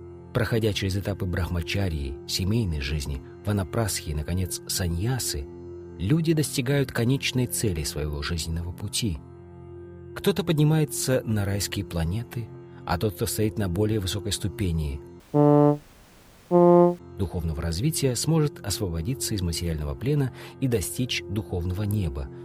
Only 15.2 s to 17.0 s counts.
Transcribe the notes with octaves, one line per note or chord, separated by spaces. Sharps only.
D3
F3